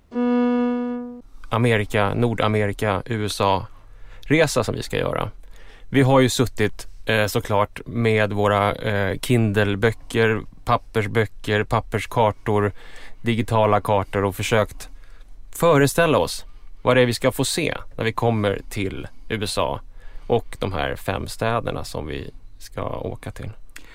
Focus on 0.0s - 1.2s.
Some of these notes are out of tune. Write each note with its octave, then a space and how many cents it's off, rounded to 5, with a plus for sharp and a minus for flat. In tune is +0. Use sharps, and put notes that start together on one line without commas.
B3 -20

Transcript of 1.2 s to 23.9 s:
Amerika, Nordamerika, USA-resa som vi ska göra. Vi har ju suttit eh, såklart med våra eh, Kindle-böcker, pappersböcker, papperskartor, digitala kartor och försökt föreställa oss vad det är vi ska få se när vi kommer till USA och de här fem städerna som vi ska åka till.